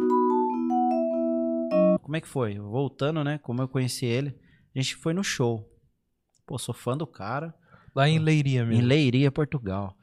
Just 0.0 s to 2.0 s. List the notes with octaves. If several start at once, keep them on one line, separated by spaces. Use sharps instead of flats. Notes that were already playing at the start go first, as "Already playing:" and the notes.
Already playing: B3 D#4 F#4
B5
A5
B3 E4
F#5
E5
B3 E4
F#3 C#4 E4 D#5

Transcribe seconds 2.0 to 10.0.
Como é que foi? Voltando, né? Como eu conheci ele, a gente foi no show. Pô, sou fã do cara. Lá em Leiria Em mesmo. Leiria, Portugal.